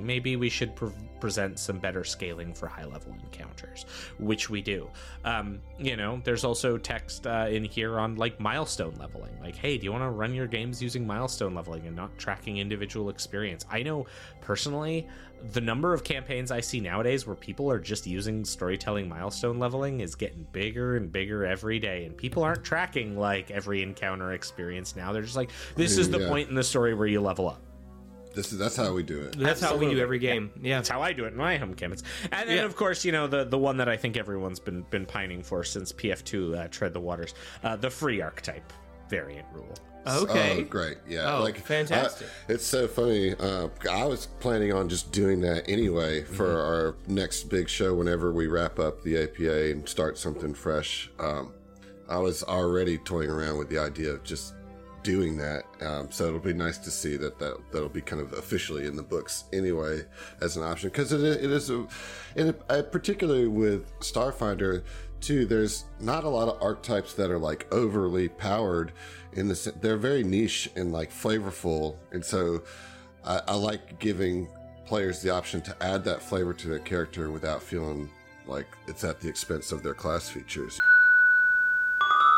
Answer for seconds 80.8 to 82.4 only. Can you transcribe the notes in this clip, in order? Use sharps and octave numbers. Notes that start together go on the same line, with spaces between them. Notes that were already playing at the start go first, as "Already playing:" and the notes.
Already playing: F#6
D6
D#6
E6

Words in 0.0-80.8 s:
Maybe we should pre- present some better scaling for high level encounters, which we do. Um, you know, there's also text uh, in here on like milestone leveling. Like, hey, do you want to run your games using milestone leveling and not tracking individual experience? I know personally, the number of campaigns I see nowadays where people are just using storytelling milestone leveling is getting bigger and bigger every day and people aren't tracking like every encounter experience now. They're just like, this is the yeah. point in the story where you level up. This is that's how we do it. That's Absolutely. how we do every game. Yeah. That's how I do it in my home campaigns. And then, yeah. of course, you know the the one that I think everyone's been been pining for since PF2 uh, tread the waters, uh, the free archetype variant rule. Okay. Oh, great. Yeah. Oh, like fantastic. I, it's so funny. Uh, I was planning on just doing that anyway for mm-hmm. our next big show whenever we wrap up the APA and start something fresh. Um, I was already toying around with the idea of just doing that. Um, so it'll be nice to see that, that that'll be kind of officially in the books anyway as an option because it, it is a, and particularly with Starfinder too. There's not a lot of archetypes that are like overly powered in the. They're very niche and like flavorful, and so I, I like giving players the option to add that flavor to their character without feeling like it's at the expense of their class features.